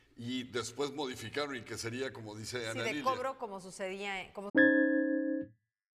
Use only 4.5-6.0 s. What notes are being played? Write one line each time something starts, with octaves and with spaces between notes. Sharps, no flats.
C#4 D#4 C5 G#6 A6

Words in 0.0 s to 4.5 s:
y después modificaron y que sería como dice Ana Sí, de cobro como sucedía, como